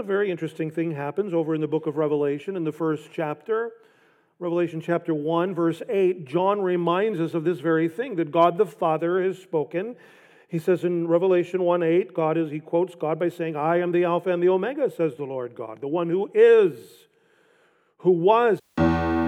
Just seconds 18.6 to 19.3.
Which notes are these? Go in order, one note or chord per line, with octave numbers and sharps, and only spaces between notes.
E2